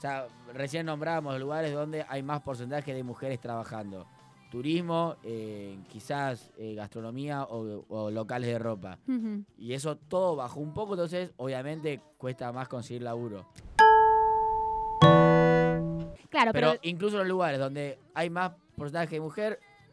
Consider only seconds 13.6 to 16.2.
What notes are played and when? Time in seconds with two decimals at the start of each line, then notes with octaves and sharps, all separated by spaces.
13.79 A4 A5 G#6
15.02 E3 B3 D5 C#6